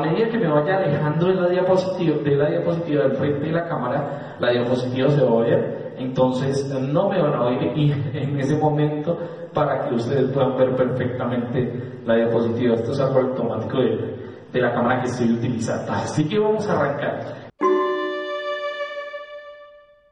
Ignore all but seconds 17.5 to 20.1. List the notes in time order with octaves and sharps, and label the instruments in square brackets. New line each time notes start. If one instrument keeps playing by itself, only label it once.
[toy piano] D#4 F#4 C6 [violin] D5